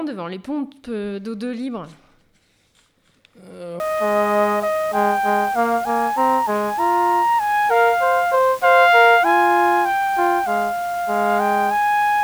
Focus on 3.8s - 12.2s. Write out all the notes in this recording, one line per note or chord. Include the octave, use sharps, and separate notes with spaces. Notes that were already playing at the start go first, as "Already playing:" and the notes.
Already playing: D#5
G#3
D#5
G#3 G5
G#3
A#3 F5
A#3 G#5
C4 A#5
G#3 G#5
F4 A#5
G#5
A#4 F5
C5
C5
C5 F5
A#4
F4 G#5
G5
F4
G#3 F5
G#3
G5
G#5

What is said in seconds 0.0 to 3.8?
devant les pompes euh, d'eau de libre. Euh,